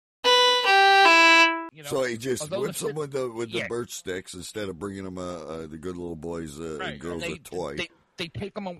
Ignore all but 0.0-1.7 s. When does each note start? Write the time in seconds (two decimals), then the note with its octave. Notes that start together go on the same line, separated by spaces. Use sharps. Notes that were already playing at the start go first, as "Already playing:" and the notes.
0.25 B4
0.66 G4
1.05 E4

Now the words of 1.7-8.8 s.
You know, so he just although whips them with the with the birch sticks instead of bringing them uh, uh, the good little boys uh, Right, and girls they, a toy. They, they take him.